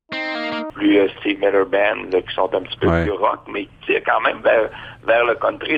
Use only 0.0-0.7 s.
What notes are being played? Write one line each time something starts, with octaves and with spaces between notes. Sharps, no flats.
C4 D#4
A#3
A#3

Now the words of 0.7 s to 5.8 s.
plus Steve Miller Band, qui sont un petit peu plus rock, mais quand même vers, vers le country.